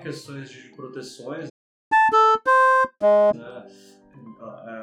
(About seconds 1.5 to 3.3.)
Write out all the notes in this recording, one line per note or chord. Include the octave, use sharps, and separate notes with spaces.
A5
A4
C5
G#3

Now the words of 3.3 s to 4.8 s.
né?